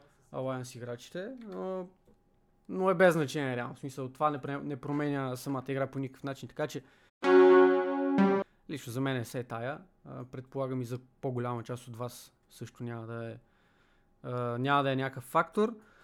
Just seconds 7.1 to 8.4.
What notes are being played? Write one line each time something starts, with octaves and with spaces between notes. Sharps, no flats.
F#3 C#4
G3